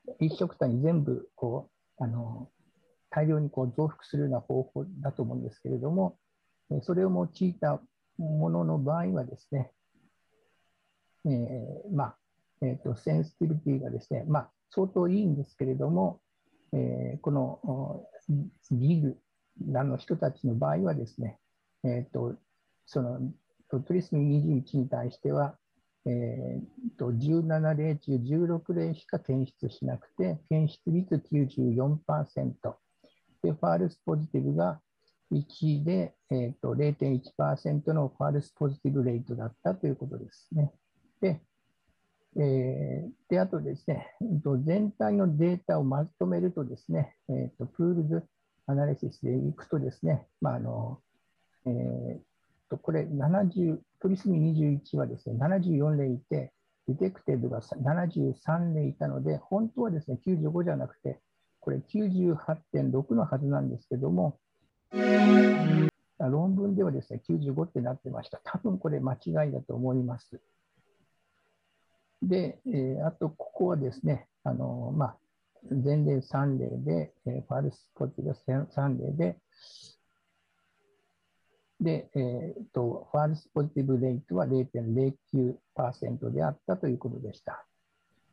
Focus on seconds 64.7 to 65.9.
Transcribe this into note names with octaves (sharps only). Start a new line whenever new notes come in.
G#3 B3 F#4 D#5 F#5
D#3 F#3